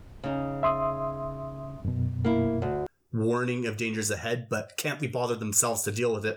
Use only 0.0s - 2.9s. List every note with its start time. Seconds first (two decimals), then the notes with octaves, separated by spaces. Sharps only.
0.24 C#3 D#4
0.63 E5 C6 D#6
1.85 F#2 B2
2.24 A#3 E4
2.62 D2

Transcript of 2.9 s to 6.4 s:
warning of dangers ahead, but can't be bothered themselves to deal with it.